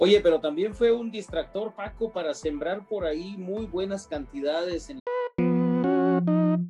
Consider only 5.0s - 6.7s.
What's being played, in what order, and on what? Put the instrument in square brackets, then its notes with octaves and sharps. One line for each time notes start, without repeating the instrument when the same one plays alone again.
[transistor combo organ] B4
[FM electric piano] F3 [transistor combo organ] B3
[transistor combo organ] C#4 F#4
D#4